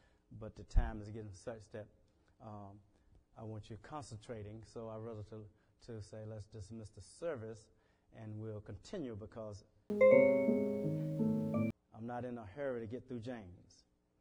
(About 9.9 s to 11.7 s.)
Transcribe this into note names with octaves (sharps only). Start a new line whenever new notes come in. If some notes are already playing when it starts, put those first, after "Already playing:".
Already playing: G#3
C5
C3 C#5
G#3
D#3
A3
A2 D5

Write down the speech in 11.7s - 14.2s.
I'm not in a hurry to get through James.